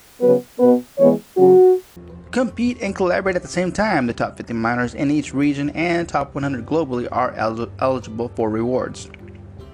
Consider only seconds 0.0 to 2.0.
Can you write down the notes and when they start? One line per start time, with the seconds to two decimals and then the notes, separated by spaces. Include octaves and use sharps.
0.20 C#3 F#3 B3 B4
0.59 B2 B3 B4
0.98 E3 G#3 B3 C#5
1.37 C#3 F#3 C#4 F#4